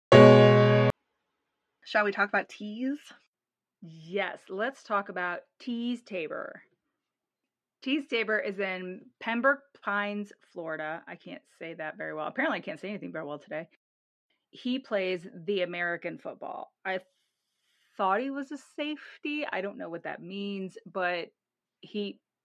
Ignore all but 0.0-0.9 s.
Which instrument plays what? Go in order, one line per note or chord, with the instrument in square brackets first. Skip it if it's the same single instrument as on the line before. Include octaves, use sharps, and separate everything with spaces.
[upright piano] B2 G#3 C#5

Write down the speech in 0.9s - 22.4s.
Shall we talk about Teez? Yes, let's talk about Teez Tabor. Teez Tabor is in Pembroke Pines, Florida. I can't say that very well. Apparently, I can't say anything very well today. He plays the American football. I thought he was a safety. I don't know what that means, but he